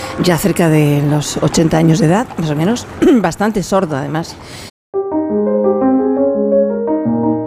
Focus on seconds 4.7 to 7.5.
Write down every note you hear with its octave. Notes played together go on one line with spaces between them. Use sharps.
G4
D#4
G#3
C5
G4
C4
G#4
C#4
G#3
C#5
A#4
D#4
A#2
D#4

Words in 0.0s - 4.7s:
ya cerca de los 80 años de edad, más o menos, bastante sordo además.